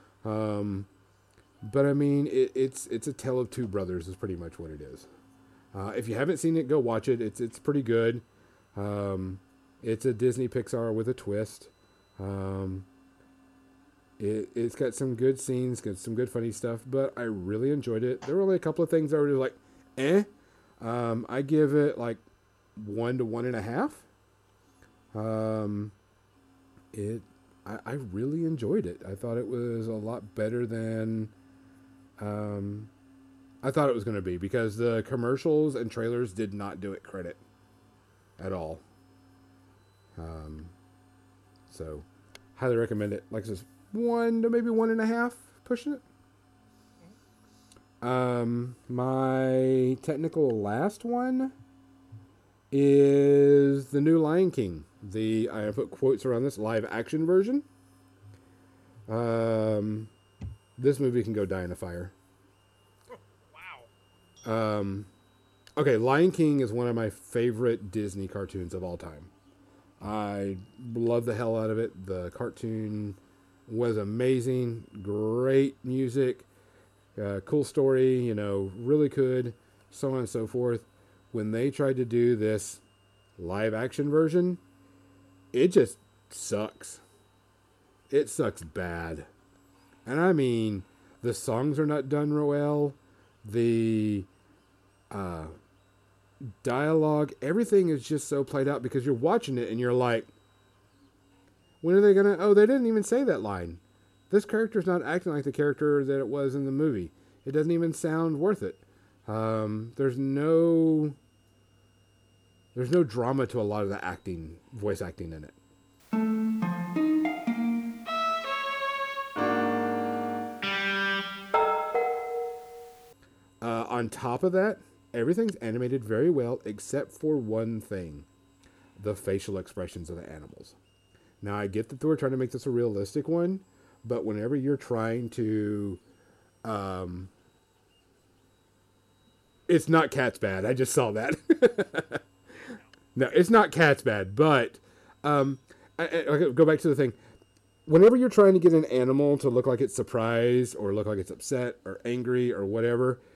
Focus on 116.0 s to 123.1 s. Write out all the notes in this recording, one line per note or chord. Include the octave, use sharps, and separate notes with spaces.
A3
F3
D#4
F5
A#3
E5
C#5
G#2 A#3 D4 F#4
G3
A4 D#5 G5 A#5 E6
A#4 F#5